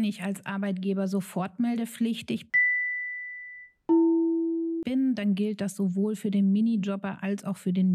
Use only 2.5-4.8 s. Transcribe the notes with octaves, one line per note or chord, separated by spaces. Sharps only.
B6
E4